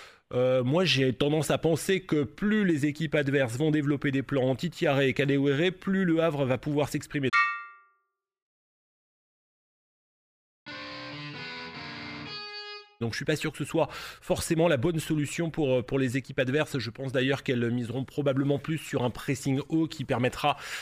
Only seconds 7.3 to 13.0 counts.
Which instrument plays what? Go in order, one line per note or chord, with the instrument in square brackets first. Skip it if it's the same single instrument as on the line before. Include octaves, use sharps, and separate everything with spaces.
[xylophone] D6 F6 A#6 C7 C#7 E7
[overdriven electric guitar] D4 C5
D3
B3 G#4
D3 A#3
G#4